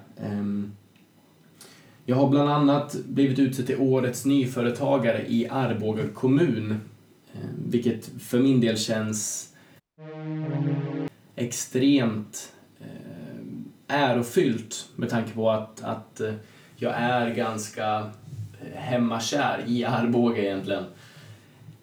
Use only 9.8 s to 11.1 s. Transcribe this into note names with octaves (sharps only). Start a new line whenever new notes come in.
D#3
C#3